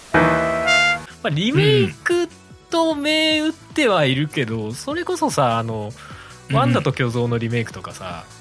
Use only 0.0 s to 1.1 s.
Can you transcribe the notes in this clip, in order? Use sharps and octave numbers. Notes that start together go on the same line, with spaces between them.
D#2 D#3 E3 E5
F5